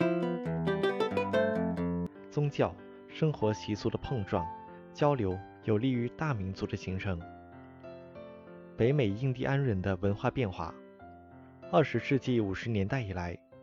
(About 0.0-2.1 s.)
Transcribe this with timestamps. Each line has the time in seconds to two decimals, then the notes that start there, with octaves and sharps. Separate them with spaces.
0.01 F3 E4
0.22 B3
0.45 E2
0.67 G3 G4
0.83 G4
0.89 B3
1.00 A4
1.11 G2
1.17 B4
1.33 A3 C5
1.55 F2
1.77 F2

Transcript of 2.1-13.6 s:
宗教。生活习俗的碰撞、交流，有利于大民族的形成。北美印第安人的文化变化。二十世纪五十年代以来，